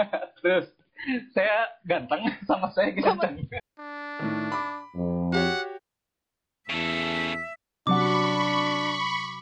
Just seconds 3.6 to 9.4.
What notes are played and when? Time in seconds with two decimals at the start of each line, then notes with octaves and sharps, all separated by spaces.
3.79 D4
4.19 A2 D#3
4.52 B5 D6
4.95 F2
5.33 F#4 G4 C#5 F#5
6.70 E2 C#3 A4 E5
7.87 C3 F#3 D4 F#5 B5 C#6 D6